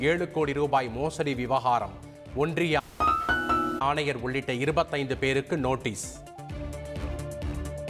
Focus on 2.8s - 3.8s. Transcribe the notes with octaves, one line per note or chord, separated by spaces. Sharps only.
D#6
E6
F#6
E6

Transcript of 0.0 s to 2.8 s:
ஏழு கோடி ரூபாய் மோசடி விவகாரம். ஒன்றிய